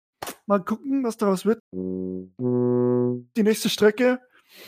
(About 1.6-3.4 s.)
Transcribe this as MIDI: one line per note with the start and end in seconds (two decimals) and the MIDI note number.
1.73 2.20 42
2.40 3.14 47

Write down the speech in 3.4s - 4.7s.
Die nächste Strecke.